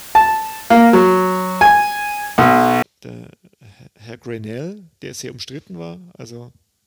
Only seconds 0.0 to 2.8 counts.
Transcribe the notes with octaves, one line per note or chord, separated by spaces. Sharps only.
A5
A#3
F#3
G#5
B1